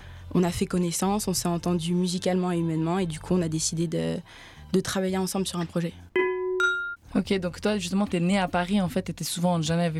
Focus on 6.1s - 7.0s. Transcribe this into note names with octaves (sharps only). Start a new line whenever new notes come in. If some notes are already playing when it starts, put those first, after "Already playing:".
F#4
F6